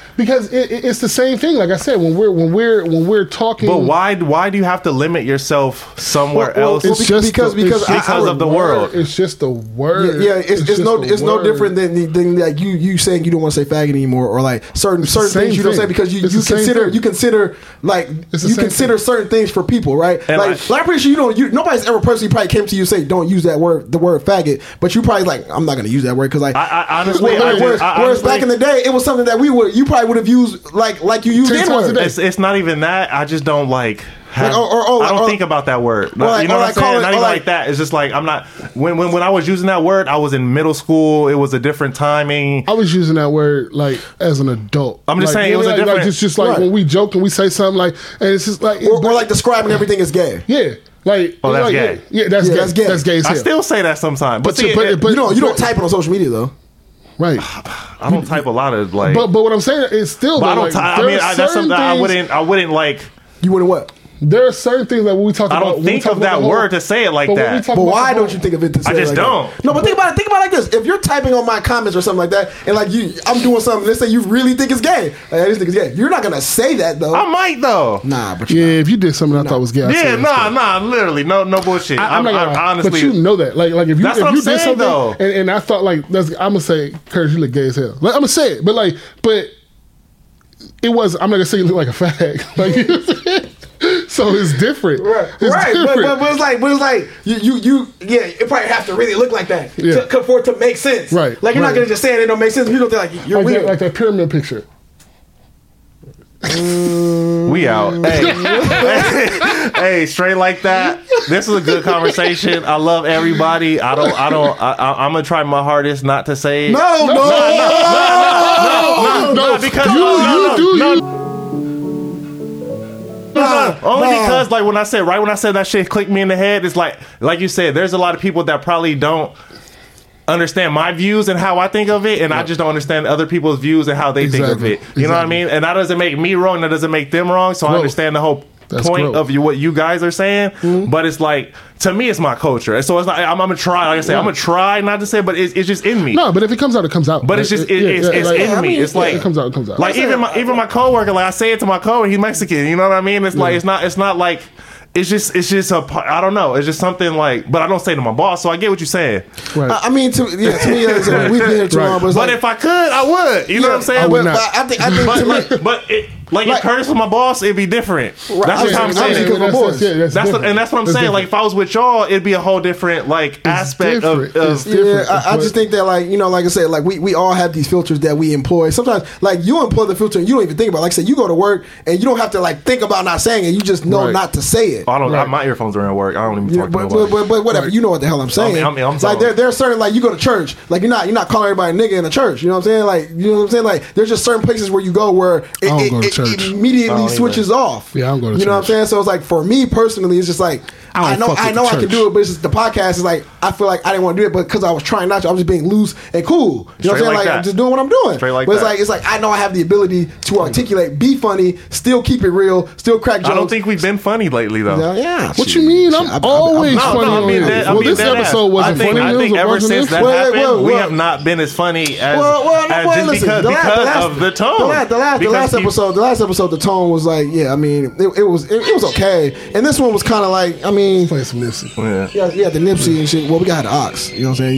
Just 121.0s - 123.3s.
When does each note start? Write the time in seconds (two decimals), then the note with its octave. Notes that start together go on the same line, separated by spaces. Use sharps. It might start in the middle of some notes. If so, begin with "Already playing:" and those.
Already playing: C#3 F#4
121.12 G#4
121.23 F#3 A3
121.52 D3
121.82 F#3 A3
122.11 D3
122.40 A3
122.61 B4
122.69 A2 C#5
122.89 D5
122.99 F#3 A3
123.09 E5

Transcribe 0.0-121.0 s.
because it, it- it's the same thing. Like I said, when we're when we're when we're talking, But why why do you have to limit yourself somewhere Well, well, else? it's It's just because- the, because it's I- because of the word. world. It's just the word. Yeah, yeah, it's, it's, just no the it's no different than the than like you you saying you don't want to say faggot anymore or like certain certain same things you don't say because you, It's you consider thing. you consider like you consider thing. certain things for people, right? And like, I- like, I'm pretty sure you don't you nobody's ever personally probably came to you and say don't use that word the word faggot, but you probably like I'm not going to use that word because like I- I honestly- whereas, I just- whereas, I whereas honestly- back in the day it was something that we would you probably would have used like like you used Ten the times day. It's, it's not even that. I just don't like. Have, Like, or- or- or- I don't or- think about that word. or like- you know or what I'm saying? it- not even like- like, that. It's just like I'm not. When, when when I was using that word, I was in middle school. It was a different timing. I was using that word like as an adult. I'm just Like, saying, it was a like, different- Like, it's just like Right. when we joke and we say something like, and it's just like, or, or like describing everything as gay. yeah, like, Oh, that's like, gay. Yeah, yeah, that's Yeah, gay. that's gay. That's gay as I still say that sometimes, but, But see, but- it- but- You don't you don't type it on social media though. right. I don't type a lot of like. But but what I'm saying is still. but I don't. like, ty- I mean, I, that's something I wouldn't. I wouldn't like. You wouldn't what? There are certain things that when we talk I about. don't when think of that the whole- word to say it like but that. But why the don't you think of it? To say I it just like don't. That? No, but think about it. Think about it like this: if you're typing on my comments or something like that, and like you, I'm doing something. Let's say you really think it's gay. Like, I just think it's gay. You're not gonna say that though. I might though. nah, but Yeah, you if you did something I thought was gay, I'd Yeah, that's nah, gay. nah, literally, no, no bullshit. I, I'm, I'm not gonna, honestly, but you know that, like, like if you That's if what you I'm did saying, something, though. and, and I thought like that's, I'm gonna say, Kurt, you look gay as hell. Like, I'm gonna say it, but like, but it was. I'm not gonna say you look like a fag. Like, so it's different. Right, It's right. But, different. but, but it's like, but it's like you, you, you, yeah. It probably have to really look like that Yeah. to, for it to make sense. Right, Like you're right. not gonna just say it, it don't make sense. People think like you're like, weird. that, like that pyramid picture. We out. Mm. Hey, hey, straight like that. This is a good conversation. I love everybody. I don't. I don't. I, I, I'm gonna try my hardest not to say. No, no, no, no, because you- no, you no, do no, you.